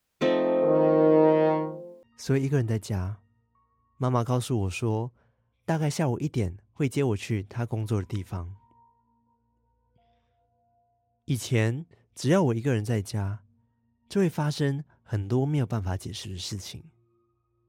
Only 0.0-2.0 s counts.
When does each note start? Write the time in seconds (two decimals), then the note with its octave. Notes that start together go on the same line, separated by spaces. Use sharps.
0.21 F3 A3 C4 D#4
0.63 D#3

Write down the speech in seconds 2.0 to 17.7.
所以一个人在家，妈妈告诉我说，大概下午一点会接我去她工作的地方。以前只要我一个人在家，就会发生很多没有办法解释的事情。